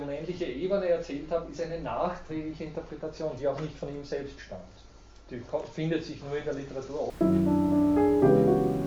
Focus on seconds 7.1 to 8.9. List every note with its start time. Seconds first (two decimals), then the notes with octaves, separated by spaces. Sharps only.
7.21 F#2 D#3 F#3 E4
7.46 D4
7.72 D4
7.96 G#4
8.22 C#3 E3 G#3 B3 G4
8.47 F#4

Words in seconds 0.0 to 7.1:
unendliche Ebene erzählt habe, ist eine nachträgliche Interpretation, die auch nicht von ihm selbst stammt. Die findet sich nur in der Literatur